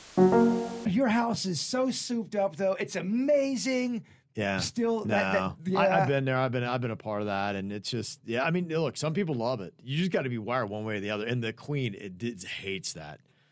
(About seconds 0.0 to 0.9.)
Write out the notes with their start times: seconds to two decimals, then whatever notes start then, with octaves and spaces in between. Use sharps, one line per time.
0.17 F#3
0.32 A#3